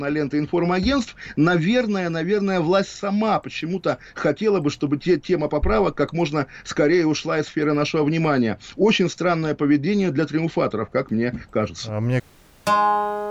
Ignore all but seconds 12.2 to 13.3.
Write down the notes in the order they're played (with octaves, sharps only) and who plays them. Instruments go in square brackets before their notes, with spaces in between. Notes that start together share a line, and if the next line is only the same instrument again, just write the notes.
[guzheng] G#3